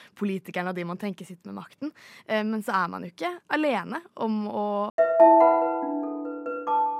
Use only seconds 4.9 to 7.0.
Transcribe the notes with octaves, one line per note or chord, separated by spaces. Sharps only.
B4 E5
E4 E5 A5
B4 F#5 B5
B4
D4
A4
B4
B4
B4 A5 D6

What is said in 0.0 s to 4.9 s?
politikerne og de man tenker sitter med makten. Eh, men så er man jo ikke alene om å,